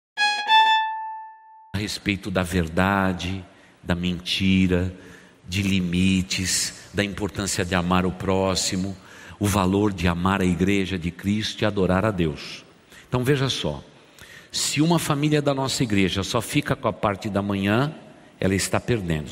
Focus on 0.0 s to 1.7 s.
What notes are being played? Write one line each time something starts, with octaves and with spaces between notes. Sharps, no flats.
G#5
A5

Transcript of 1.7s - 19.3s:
respeito da verdade, da mentira, de limites, da importância de amar o próximo, o valor de amar a igreja de Cristo e adorar a Deus. Então veja só, se uma família da nossa igreja só fica com a parte da manhã, ela está perdendo.